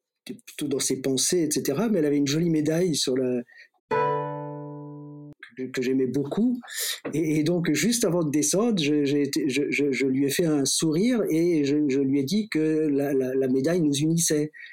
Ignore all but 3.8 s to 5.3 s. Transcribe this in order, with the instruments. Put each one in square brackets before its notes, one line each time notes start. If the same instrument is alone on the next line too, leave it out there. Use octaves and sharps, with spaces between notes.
[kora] D3 A4 B4